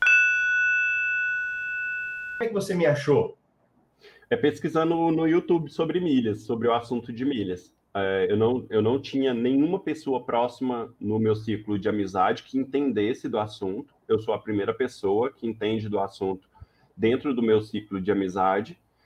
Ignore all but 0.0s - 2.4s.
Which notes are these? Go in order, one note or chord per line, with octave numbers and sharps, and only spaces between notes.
F#6 E7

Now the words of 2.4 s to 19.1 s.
é que você me achou? É pesquisando no YouTube sobre milhas, sobre o assunto de milhas. É, eu, não, eu não tinha nenhuma pessoa próxima no meu ciclo de amizade que entendesse do assunto. Eu sou a primeira pessoa que entende do assunto dentro do meu ciclo de amizade.